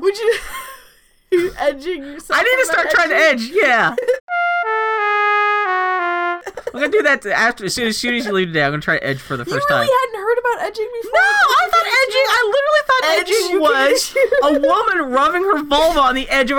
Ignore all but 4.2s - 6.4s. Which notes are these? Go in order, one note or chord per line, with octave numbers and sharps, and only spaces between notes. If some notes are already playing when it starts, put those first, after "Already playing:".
F5
A4
G#4
F#4
F4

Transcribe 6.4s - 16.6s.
I'm gonna do that after as soon as, soon as you leave today. I'm gonna try to edge for the You first really time. hadn't heard about edging before? No, I thought edging. I literally thought Edge, edging was a woman rubbing her vulva on the edge of